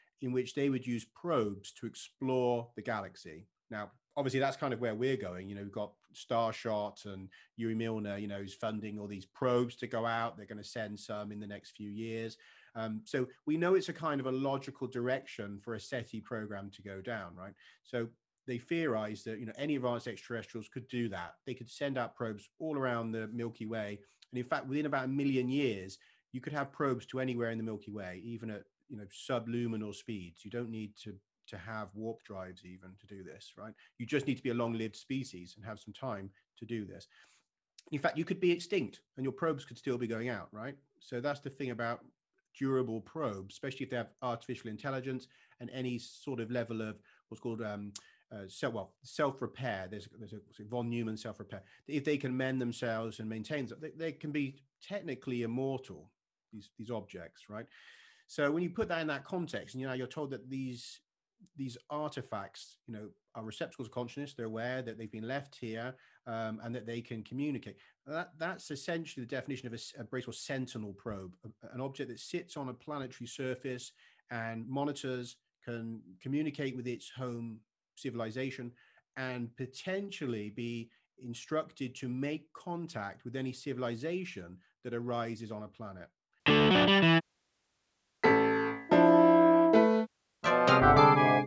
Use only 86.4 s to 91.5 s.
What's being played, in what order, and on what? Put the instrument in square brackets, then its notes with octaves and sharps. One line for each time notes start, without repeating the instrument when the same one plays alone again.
[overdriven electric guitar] D3 A3
F#3 D4
G3
E3
[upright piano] A1 A4 B6
[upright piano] F3 D4 [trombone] E4
[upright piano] A3 B4
[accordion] B2 [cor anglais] F3 [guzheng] C5 D5 E5
[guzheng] C3 G#3 C4 [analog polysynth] D#6 F6
[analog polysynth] G1 [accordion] D3 E5 F#5 [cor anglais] G4
[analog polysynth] D3 D6 C7 [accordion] G3 D4 G#4 [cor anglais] A4
[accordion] G#2 C3 B5 [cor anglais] G#5